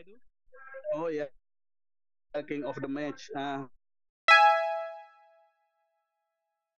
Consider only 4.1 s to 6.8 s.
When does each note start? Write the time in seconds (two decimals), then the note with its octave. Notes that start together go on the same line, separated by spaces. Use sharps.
4.28 E5 G#5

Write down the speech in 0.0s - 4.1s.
itu Oh ya. King of the match. Ah.